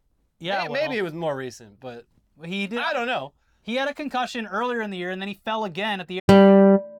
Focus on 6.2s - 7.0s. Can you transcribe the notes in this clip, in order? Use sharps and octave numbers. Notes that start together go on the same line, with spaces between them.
G3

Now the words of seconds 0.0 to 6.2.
Yeah, May- well, Maybe it was more recent, but he did. I don't know. He had a concussion earlier in the year and then he fell again at the